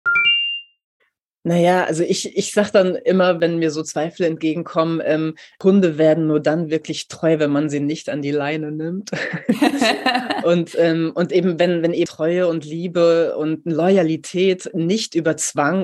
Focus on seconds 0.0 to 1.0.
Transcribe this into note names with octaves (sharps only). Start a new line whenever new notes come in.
F6
D7
F7